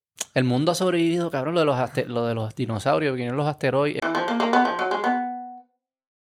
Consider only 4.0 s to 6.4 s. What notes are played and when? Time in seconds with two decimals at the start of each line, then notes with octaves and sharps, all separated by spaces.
4.02 E3
4.15 F3
4.28 A#3
4.40 A#3
4.53 B3
4.65 F3
4.79 F#3
4.91 G#3
5.04 B3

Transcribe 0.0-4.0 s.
El mundo ha sobrevivido, cabrón, lo de los, lo de los dinosaurios, vinieron los asteroides.